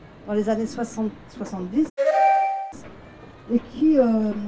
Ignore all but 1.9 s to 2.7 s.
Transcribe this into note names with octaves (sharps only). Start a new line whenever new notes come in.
C#5
D#5
G5